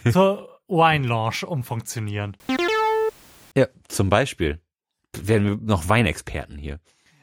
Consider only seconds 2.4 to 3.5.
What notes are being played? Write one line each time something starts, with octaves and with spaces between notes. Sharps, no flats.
C4
F4
A4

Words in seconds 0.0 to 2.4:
zur Wine Launch umfunktionieren?